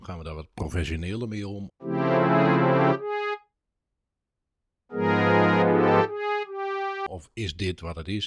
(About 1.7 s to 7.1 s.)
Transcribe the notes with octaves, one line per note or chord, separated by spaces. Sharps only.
C#3 F3 A3 C4 E4 G4
G#4
G4
G#4
G#2 F3 G#3 B3 G#4 A#4
G4 A4
G#4
G4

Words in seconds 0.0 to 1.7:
Gaan we daar wat professioneler mee om?